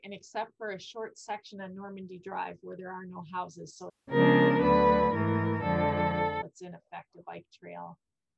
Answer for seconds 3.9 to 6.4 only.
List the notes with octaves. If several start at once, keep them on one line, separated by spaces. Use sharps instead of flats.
C#3 F3 G#3 B3 D4 A#4
D2 D3 F#3 B4
G#2 E3 A3 A#4
F2 D3 F3 G#3 A4